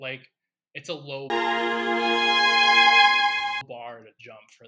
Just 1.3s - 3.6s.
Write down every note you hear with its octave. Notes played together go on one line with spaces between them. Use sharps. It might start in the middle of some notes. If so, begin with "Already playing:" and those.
Already playing: A#3 F4 G#4 A#5
G#5 C6